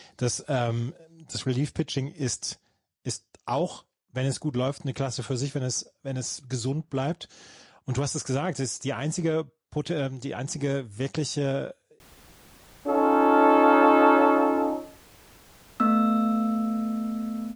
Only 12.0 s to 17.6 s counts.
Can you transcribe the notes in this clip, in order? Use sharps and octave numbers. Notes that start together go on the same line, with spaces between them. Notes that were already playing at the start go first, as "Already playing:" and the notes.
C#4 D#4 F4 A4
A3 B3 E6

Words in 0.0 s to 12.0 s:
Das, ähm, das Relief Pitching ist, ist auch, wenn es gut läuft, eine Klasse für sich, wenn es, wenn es gesund bleibt. Und du hast es gesagt, es ist die einzige, ähm, die einzige wirkliche